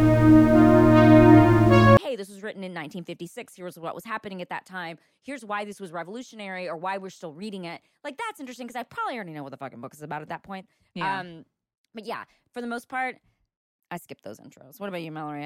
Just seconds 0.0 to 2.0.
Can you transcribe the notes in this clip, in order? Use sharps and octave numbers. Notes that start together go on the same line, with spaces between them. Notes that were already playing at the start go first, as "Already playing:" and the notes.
Already playing: A#2 D#4
A#2 F4
D#4
A2 F4
C#5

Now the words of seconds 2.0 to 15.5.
hey, this was written in 1956. Here's what was happening at that time. Here's why this was revolutionary or why we're still reading it. Like, that's interesting because I probably already know what the fucking book is about at that point. Yeah. Um, but yeah, for the most part, I skip those intros. What about you, Mallory?